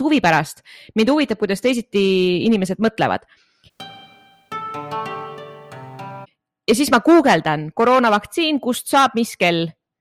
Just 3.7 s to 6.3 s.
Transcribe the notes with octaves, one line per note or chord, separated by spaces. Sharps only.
G5
A4
D3
A3
G4
D5
C3
G3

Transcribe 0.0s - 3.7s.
huvi pärast. mind huvitab, kuidas teisiti inimesed mõtlevad.